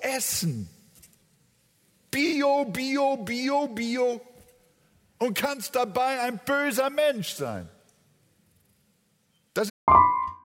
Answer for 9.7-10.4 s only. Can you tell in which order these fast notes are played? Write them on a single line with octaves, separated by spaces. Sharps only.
C6 D6 B5